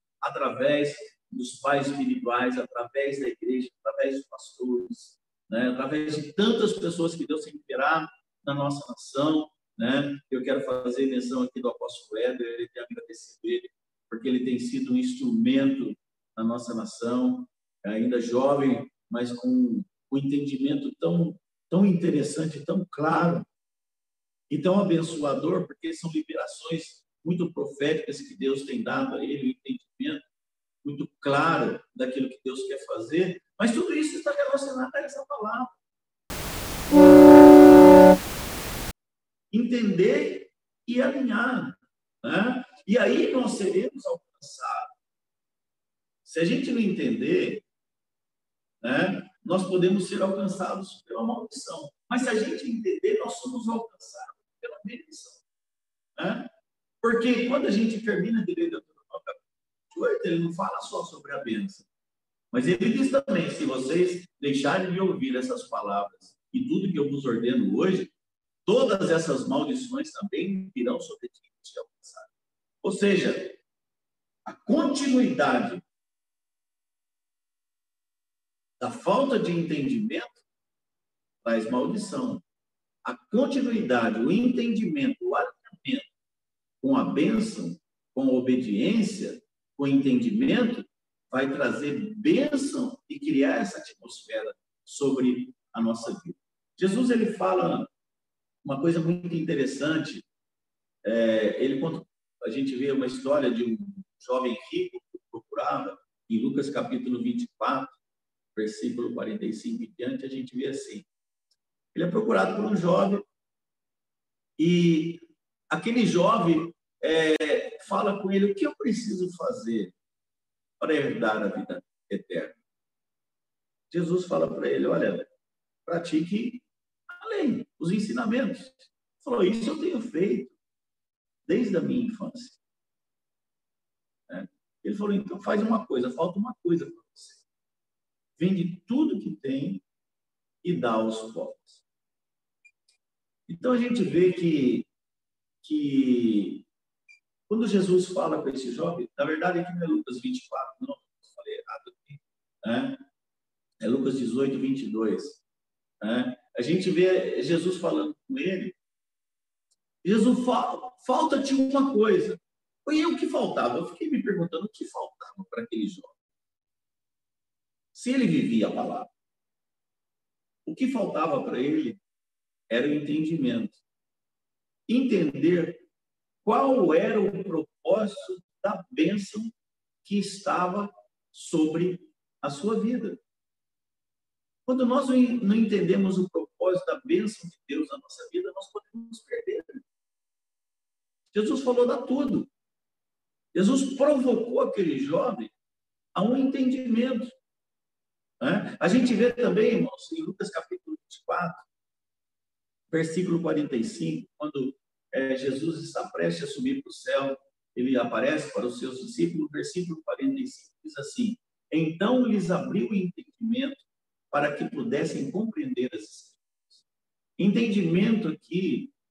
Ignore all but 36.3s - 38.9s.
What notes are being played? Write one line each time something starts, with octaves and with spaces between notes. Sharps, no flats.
F#3 D4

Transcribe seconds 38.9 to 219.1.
Entender e alinhar. Né? E aí nós seremos alcançados. Se a gente não entender, né, nós podemos ser alcançados pela maldição. Mas se a gente entender, nós somos alcançados pela benção. Né? Porque quando a gente termina de ler Deuteronômio capítulo 8, ele não fala só sobre a bênção. Mas ele diz também: se vocês deixarem de ouvir essas palavras e tudo que eu vos ordeno hoje, todas essas maldições também virão sobre ti. Ou seja, a continuidade da falta de entendimento traz maldição. A continuidade, o entendimento, o alinhamento com a bênção, com a obediência, com o entendimento, vai trazer bênção e criar essa atmosfera sobre a nossa vida. Jesus ele fala uma coisa muito interessante. É, ele quando a gente vê uma história de um jovem rico que procurava em Lucas capítulo 24, versículo 45 e diante, a gente vê assim: ele é procurado por um jovem e aquele jovem é, fala com ele: o que eu preciso fazer para herdar a vida eterna? Jesus fala para ele: olha, pratique os ensinamentos. Falou: isso eu tenho feito desde a minha infância. É. Ele falou: então faz uma coisa, falta uma coisa para você. Vende tudo que tem e dá aos pobres. Então a gente vê que, que quando Jesus fala com esse jovem, na verdade aqui não é Lucas 24, não, falei errado aqui, né? é Lucas 18, 22. Né? A gente vê Jesus falando com ele. Jesus fala, falta-te uma coisa. E o que faltava? Eu fiquei me perguntando o que faltava para aquele jovem. Se ele vivia a palavra, o que faltava para ele era o entendimento. Entender qual era o propósito da bênção que estava sobre a sua vida. Quando nós não entendemos o propósito da bênção de Deus na nossa vida, nós podemos perder. Jesus falou da tudo. Jesus provocou aquele jovem a um entendimento. Né? A gente vê também, irmãos, em Lucas capítulo 24, versículo 45, quando é, Jesus está prestes a subir para o céu, ele aparece para os seus discípulos, versículo 45 diz assim: Então lhes abriu o entendimento para que pudessem compreender as. Entendimento aqui